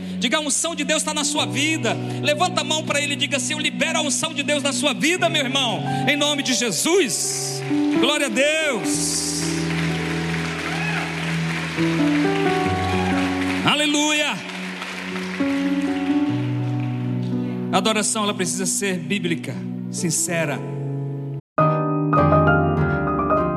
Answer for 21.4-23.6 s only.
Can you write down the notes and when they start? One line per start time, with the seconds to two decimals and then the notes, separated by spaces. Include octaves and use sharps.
21.58 D#3 B3 D4 G4 D#5 D#6
22.13 D#6
22.16 F2 D3 G#3 C4 G4 D5 D6
22.32 D#5 D#6
22.47 F5 F6
22.77 D2 D3 G3
23.07 D#6
23.19 D6
23.30 D#5 D#6
23.37 F3 C4 F4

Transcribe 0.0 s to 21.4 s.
Diga a unção de Deus está na sua vida. Levanta a mão para ele e diga assim: Eu libero a unção de Deus na sua vida, meu irmão. Em nome de Jesus. Glória a Deus. Aleluia. A adoração ela precisa ser bíblica, sincera.